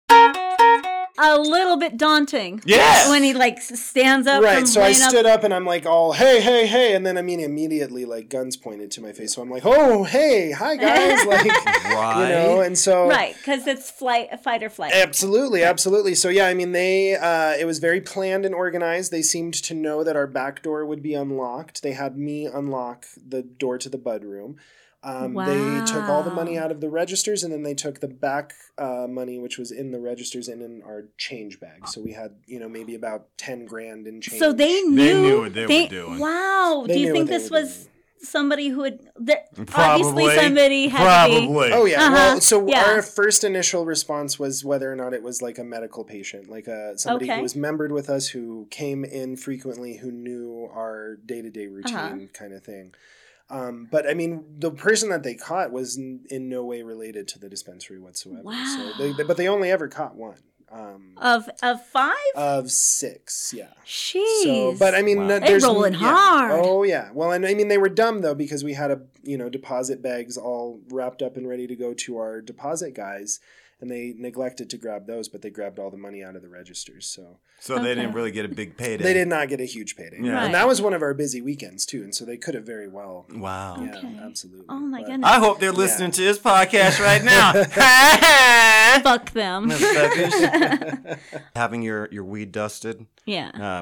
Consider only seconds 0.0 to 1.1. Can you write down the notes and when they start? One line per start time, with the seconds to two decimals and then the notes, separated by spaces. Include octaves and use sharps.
0.10 C#4 A#4
0.34 F#4
0.59 C#4 A#4
0.84 F#4